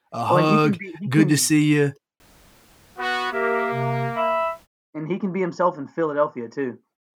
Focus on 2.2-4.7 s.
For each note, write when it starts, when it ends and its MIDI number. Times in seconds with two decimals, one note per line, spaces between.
2.98 3.28 59
2.98 3.28 66
3.32 4.40 58
3.32 3.68 67
3.32 3.68 70
3.32 3.68 76
3.72 4.06 48
4.16 4.49 76
4.16 4.49 83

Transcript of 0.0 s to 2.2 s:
A oh, hug, be, good to see you.